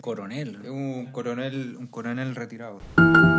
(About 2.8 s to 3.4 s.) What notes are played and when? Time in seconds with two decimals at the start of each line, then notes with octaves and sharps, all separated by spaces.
2.98 E3 F6
3.14 F6
3.23 E3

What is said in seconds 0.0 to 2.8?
Coronel. Un coronel, un coronel retirado.